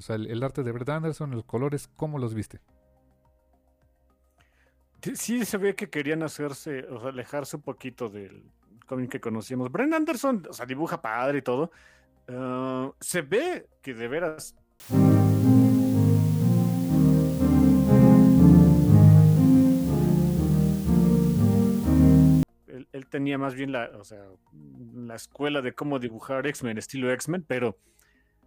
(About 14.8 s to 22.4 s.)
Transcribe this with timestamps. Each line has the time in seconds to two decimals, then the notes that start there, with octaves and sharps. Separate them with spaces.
14.91 G#2 D#3 G3 C4
15.40 A#2 G#3 C4
15.90 G#2 D#3 A#3
16.39 A#2 F3 C4
16.89 D#2 D#3 G3 C4
17.38 D#2 D3 G3 C4
17.87 C2 C3 F3 G#3 C4
18.37 D#2 D3 F3
18.87 G#2 D#3 G#3
19.36 G2 F3 C4
19.85 D2 D3 F3 G#3
20.35 D#2 D#3 G3
20.84 D2 D3 F3 A#3
21.35 G#2 G3 A#3
21.83 D#2 D#3 G3 C4